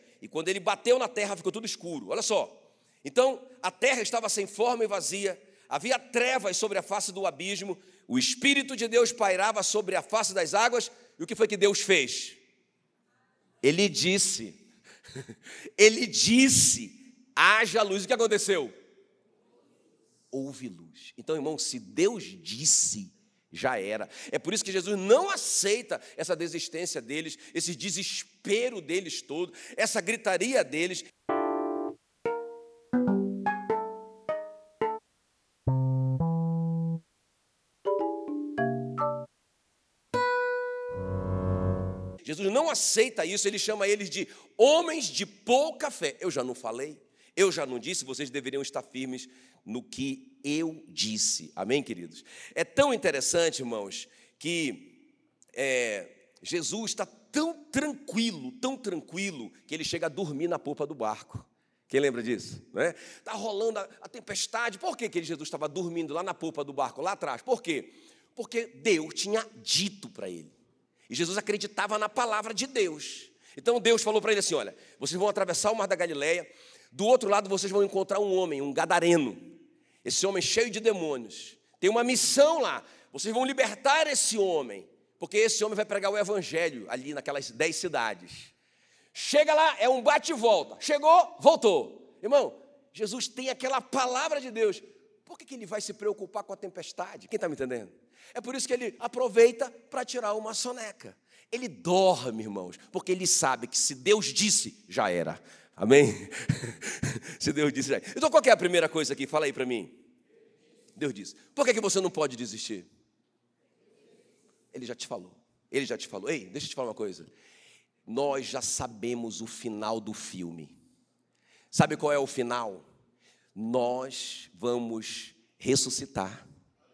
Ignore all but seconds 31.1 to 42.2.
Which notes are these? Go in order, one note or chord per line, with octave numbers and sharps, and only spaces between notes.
D4 E4 F4 G4 A4
A#4
B3
G3
G#5
A4
D#5
A4
C3
E3
G4 G#4 D5 B5
E4 G#5
D4
C3 A#3 G4 E5 F5 G#6
D5 A5 D6 E6
B4
G1 F#2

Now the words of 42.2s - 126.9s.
Jesus não aceita isso, ele chama eles de homens de pouca fé. Eu já não falei, eu já não disse, vocês deveriam estar firmes no que eu disse. Amém, queridos? É tão interessante, irmãos, que é, Jesus está tão tranquilo, tão tranquilo, que ele chega a dormir na polpa do barco. Quem lembra disso? Está né? rolando a, a, tempestade. Por que, que Jesus estava dormindo lá na polpa do barco, lá atrás? Por quê? Porque Deus tinha dito para ele. E Jesus acreditava na palavra de Deus. Então Deus falou para ele assim: olha, vocês vão atravessar o mar da Galileia, do outro lado vocês vão encontrar um homem, um gadareno. Esse homem cheio de demônios. Tem uma missão lá. Vocês vão libertar esse homem, porque esse homem vai pregar o evangelho ali naquelas dez cidades. Chega lá, é um bate e volta. Chegou, voltou. Irmão, Jesus tem aquela palavra de Deus. Por que, que ele vai se preocupar com a tempestade? Quem está me entendendo? É por isso que ele aproveita para tirar uma soneca. Ele dorme, irmãos, porque ele sabe que se Deus disse, já era. Amém? Se Deus disse. Então qual é a primeira coisa aqui? Fala aí para mim. Deus disse. Por que, que você não pode desistir? Ele já te falou. Ele já te falou. Ei, deixa eu te falar uma coisa. Nós já sabemos o final do filme. Sabe qual é o final? Nós vamos ressuscitar.